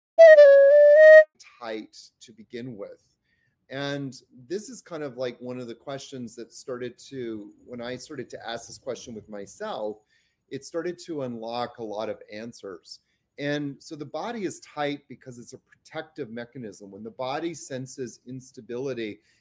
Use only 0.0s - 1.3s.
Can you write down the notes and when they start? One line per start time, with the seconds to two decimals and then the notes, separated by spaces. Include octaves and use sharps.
0.19 E5
0.27 D#5
0.36 D5
0.45 C#5
0.71 D5
0.96 D#5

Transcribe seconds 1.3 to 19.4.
tight to begin with? And this is kind of like one of the questions that started to, when I started to ask this question with myself, it started to unlock a lot of answers. And so the body is tight because it's a protective mechanism. When the body senses instability